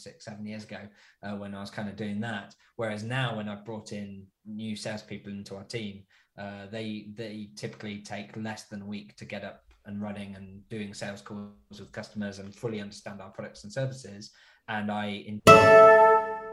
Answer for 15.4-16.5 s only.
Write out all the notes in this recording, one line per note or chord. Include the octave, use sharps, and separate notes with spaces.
A4 E5